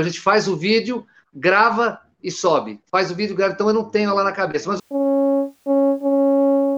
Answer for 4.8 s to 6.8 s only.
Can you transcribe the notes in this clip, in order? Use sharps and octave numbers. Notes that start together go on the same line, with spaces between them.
C#4
C#4
C#4